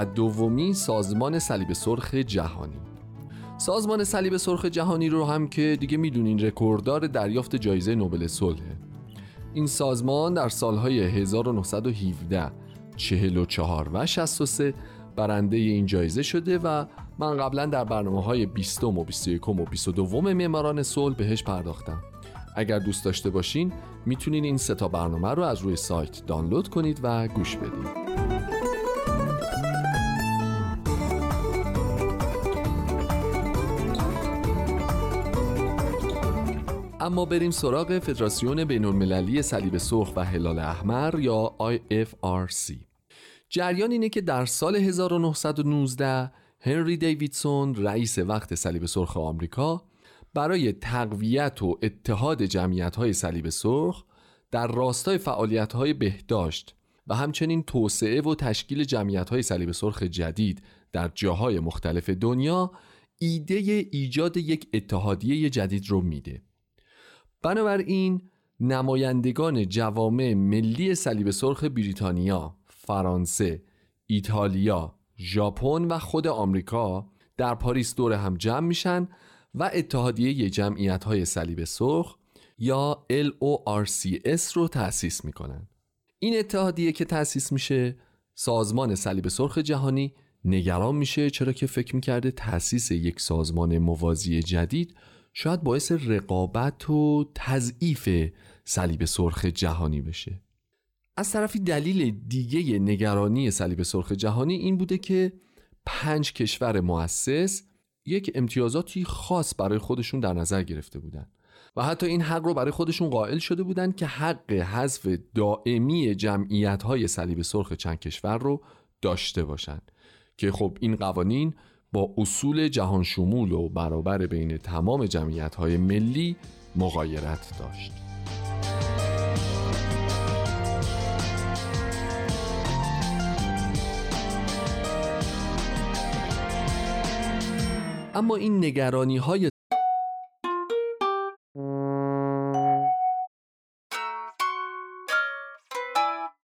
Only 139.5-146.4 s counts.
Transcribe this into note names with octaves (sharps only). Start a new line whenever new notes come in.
F#5
F4
A#4
G4
C#3
F#5
A3 F#4 A#5 E6
F#4 C6 C#6
C#5 D#5 D6 F6
C4 B4
E4 D5 G#5 E6